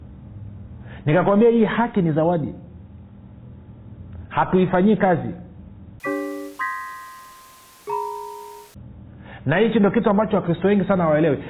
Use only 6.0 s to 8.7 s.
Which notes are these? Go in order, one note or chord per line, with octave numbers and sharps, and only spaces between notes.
D4 G4 C#5 D6 B6 D#7
C6 D#6 G6 G#6 A#6 B6
G#4 A#5 B5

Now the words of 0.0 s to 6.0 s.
Nikakwambia hii haki ni zawadi. Hatuifanyii kazi